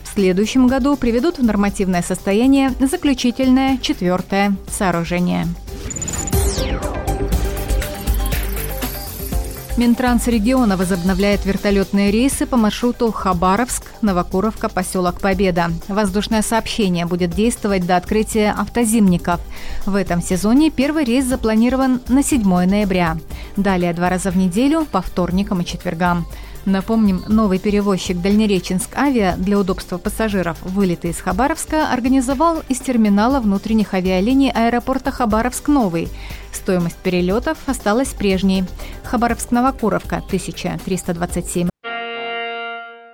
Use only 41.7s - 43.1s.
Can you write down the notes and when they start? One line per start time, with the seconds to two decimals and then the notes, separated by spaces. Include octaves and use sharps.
41.84 C3 F#3 A#3
42.14 C3 F#3